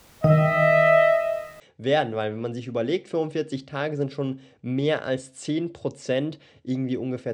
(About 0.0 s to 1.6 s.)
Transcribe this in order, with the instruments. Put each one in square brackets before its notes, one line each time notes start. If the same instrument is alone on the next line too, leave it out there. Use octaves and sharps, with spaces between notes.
[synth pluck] D#3 [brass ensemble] D#5 E5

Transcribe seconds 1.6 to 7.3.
werden, weil wenn man sich überlegt, 45 Tage sind schon mehr als 10%, irgendwie ungefähr